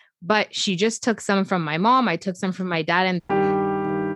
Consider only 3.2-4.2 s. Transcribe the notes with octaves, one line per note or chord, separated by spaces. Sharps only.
G2 D#3 G3 G4
G2 D#3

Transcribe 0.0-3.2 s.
but she just took some from my mom i took some from my dad and